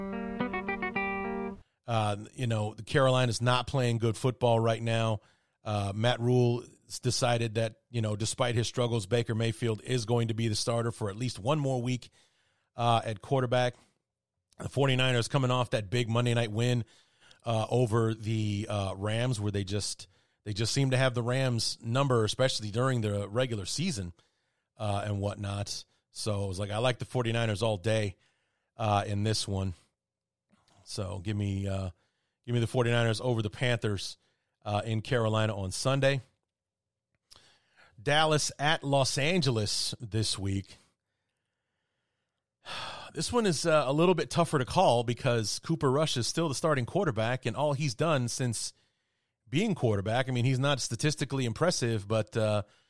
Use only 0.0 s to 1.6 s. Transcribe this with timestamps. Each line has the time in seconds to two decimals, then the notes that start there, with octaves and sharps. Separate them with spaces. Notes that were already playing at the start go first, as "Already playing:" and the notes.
Already playing: G3
0.13 A#3
0.40 G3 B3
0.53 F#4
0.67 A#3 G4
0.82 F#4
0.95 G3 G4
1.24 A#3